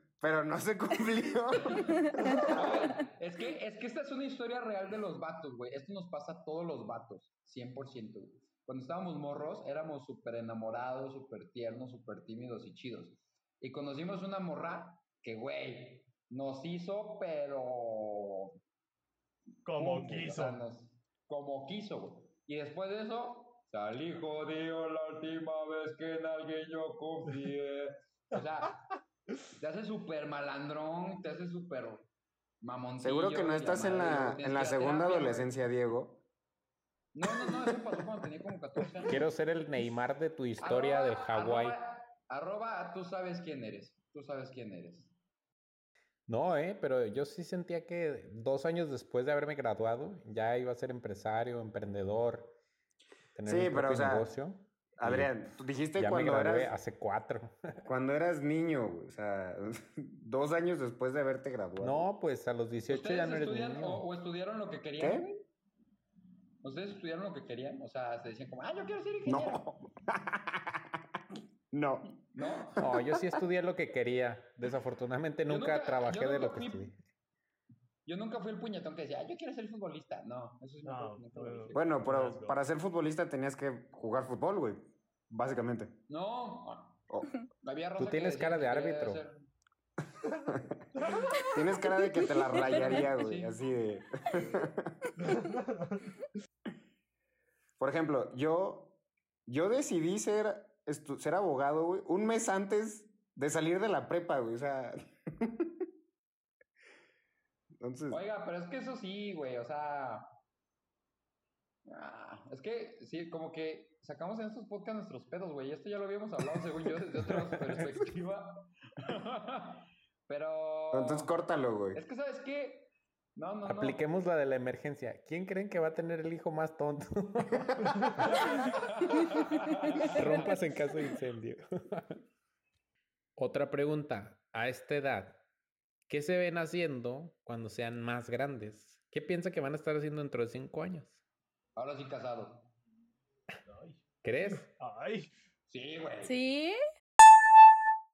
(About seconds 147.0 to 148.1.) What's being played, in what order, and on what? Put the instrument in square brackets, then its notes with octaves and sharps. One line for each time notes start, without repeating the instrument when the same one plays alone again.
[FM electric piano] A5